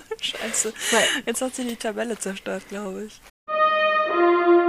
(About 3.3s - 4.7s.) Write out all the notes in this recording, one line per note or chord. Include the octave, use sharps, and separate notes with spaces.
D#5
F4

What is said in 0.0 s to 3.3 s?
Scheiße. Nein. Jetzt hat sie die Tabelle zerstört, glaube ich.